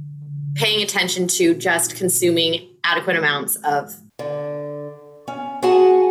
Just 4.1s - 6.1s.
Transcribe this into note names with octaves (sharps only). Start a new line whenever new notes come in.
D3
C#4
F#4 G#4 F#5 G#5 A5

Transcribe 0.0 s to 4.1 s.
paying attention to just consuming adequate amounts of